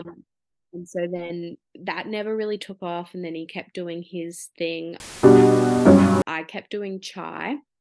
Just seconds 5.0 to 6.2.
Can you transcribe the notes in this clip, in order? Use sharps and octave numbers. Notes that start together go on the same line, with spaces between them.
B2 G3 D4 F#4
G2 F#3 C#4